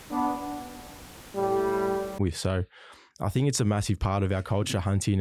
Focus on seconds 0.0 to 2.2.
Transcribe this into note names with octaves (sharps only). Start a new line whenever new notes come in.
B3 D4
A2 G3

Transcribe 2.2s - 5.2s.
with. So, I think it's a massive part of our culture, hunting